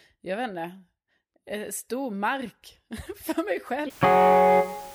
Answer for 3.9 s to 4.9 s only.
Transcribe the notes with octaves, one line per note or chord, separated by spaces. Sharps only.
F#3 F#4 G#4